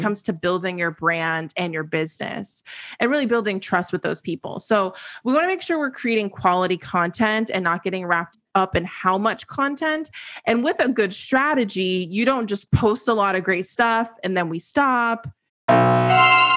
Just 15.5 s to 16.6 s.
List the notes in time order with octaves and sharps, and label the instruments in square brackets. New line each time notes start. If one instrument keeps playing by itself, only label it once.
[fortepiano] B1
[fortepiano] F#5 [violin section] C6 E6 F6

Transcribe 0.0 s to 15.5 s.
it comes to building your brand brand and your business and really building trust with those people. So we want to make sure we're creating quality content and not getting wrapped up in how much content. And with a good strategy, you don't just post a lot of great stuff and then we stop